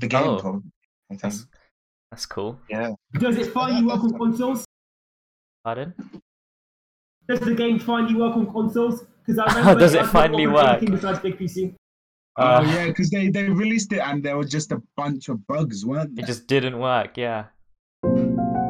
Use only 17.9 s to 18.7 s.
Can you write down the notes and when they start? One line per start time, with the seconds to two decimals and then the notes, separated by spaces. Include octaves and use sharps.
18.03 C2 A#2 F#3 C5
18.38 F5
18.55 F#5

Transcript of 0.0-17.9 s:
the game Oh. probably. I think. That's that's cool. Yeah. Does it finally work on consoles? Pardon? Does the game finally work on consoles? Because I remember Does it hasn't finally work? besides big PC. Uh, oh yeah, because they, they released it and there were just a bunch of bugs, weren't It just didn't work. Yeah.